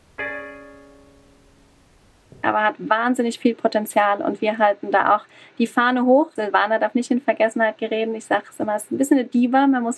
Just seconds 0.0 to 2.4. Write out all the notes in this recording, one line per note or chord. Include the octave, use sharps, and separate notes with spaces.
C#4 G#4 D5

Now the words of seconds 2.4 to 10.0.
aber hat wahnsinnig viel Potenzial und wir halten da auch die Fahne hoch. Silvaner darf nicht in Vergessenheit gereden. Ich sage es immer, es ist ein bisschen eine Diva. Man muss